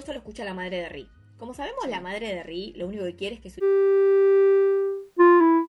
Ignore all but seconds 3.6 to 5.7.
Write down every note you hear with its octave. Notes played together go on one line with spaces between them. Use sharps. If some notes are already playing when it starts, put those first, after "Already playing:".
Already playing: G4
F4
E4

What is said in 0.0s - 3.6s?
esto lo escucha la madre de Ri. Como sabemos, Sí. la madre de Ri lo único que quiere es que su